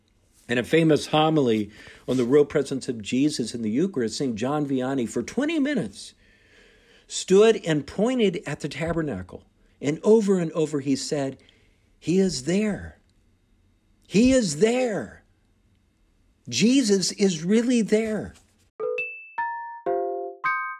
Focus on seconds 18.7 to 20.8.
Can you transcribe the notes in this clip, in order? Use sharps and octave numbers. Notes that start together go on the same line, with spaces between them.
A4 B4
E7
A#5 A6
F4 G4 C5 F5
C6 D#6 G6 C#7